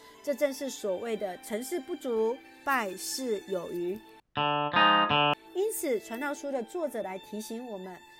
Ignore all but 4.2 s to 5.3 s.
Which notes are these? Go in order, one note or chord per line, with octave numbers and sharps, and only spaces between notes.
D3
F3 G#3 D#4
D3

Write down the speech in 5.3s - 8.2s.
因此，传道书的作者来提醒我们，